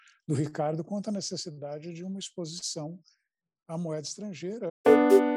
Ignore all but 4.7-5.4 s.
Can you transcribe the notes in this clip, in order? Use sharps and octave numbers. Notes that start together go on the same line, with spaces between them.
B3 D4 A4
G4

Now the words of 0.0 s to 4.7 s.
do Ricardo quanto à necessidade de uma exposição à moeda estrangeira.